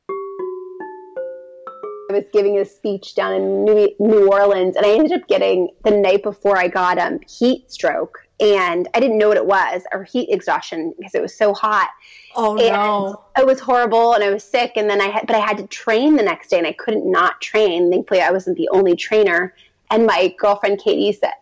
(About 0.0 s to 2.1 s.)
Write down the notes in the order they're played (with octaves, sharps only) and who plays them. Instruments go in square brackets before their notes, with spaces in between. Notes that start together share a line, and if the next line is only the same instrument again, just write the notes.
[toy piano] G4
F#4
D#4
C5
E6
G#4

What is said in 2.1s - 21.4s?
was giving a speech down in New, New Orleans, and I ended up getting the night before I got um heat stroke, and I didn't know what it was or heat exhaustion because it was so hot. Oh and no! It was horrible, and I was sick. And then I had, but I had to train the next day, and I couldn't not train. Thankfully, I wasn't the only trainer. And my girlfriend Katie said,